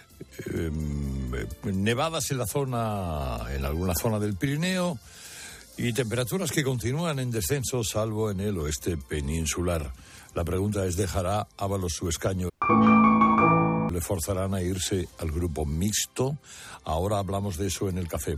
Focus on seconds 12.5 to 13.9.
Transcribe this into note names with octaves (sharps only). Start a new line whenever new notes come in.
D6
A1 A2 E3 A3 C#6
D6
C#6
C#6
A1 A2 E3 A3 D6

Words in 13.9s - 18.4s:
¿Le forzarán a irse al grupo mixto? Ahora hablamos de eso en el café.